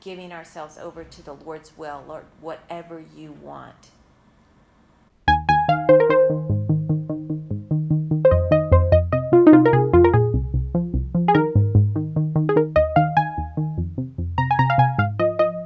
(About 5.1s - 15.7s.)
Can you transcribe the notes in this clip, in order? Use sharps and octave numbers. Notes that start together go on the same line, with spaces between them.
D#2 G#5
D#2 G#5
D#3 F5
D#3 C5
A#4
D#3 C5
D#3
G#2
D#3
D#3
D#3
D#3
G#2
D#3
D#3
D#3
C5
F2 D#5
D#3 D#5
F2 C5
F2 D#5
C3 D#5
C3 F4
D#4
C3 F4
A#4
C3 G#4
F2 F4
A#4
A#2 G#4
C2
C2
F3
C2
F3
G#4
D#3 A#4
G#2
G#2
D#3
D#3
D#3
G#4
D#3 A#4
D#2 D#5
D#3 F5
D#3 G#5
D#2
D#3
F2
C3
F2
C3 A#5
G#5
C3 A#5
F5
C3 G#5
G#2 F5
F3 D#5
F3 D#5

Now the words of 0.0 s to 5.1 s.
giving ourselves over to the Lord's will, Lord, whatever you want.